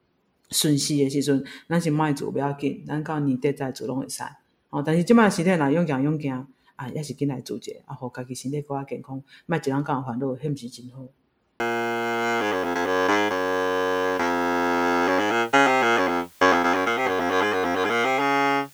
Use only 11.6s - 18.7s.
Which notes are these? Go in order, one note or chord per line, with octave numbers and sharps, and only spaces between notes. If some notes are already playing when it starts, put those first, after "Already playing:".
Already playing: A#2
G#2
F#2
F2
F2
F#2
G#2
F#2
F2
F#2
G#2
A#2
C#3
C3
A#2
F#2
F2
F#2
F2
F2
F#2
A#2
C3
F#2
F2
F#2
G#2
F#2
F2
F#2
G#2
A#2
C3
C#3